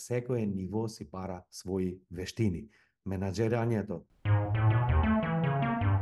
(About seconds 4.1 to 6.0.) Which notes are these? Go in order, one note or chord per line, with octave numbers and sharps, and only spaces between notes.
G#2
A2
B2
D#2
A3
E3
C#3
A#3
G2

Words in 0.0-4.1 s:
секое ниво си пара своји вештини. Менаџерањето